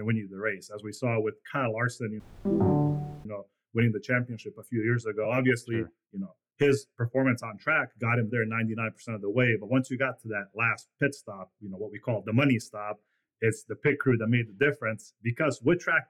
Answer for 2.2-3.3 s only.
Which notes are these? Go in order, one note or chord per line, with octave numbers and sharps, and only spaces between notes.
G3
E3
G3
F#2
D3